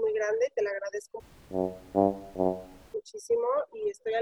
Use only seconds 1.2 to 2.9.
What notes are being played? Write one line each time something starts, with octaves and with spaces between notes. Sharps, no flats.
F#2
G2
F#2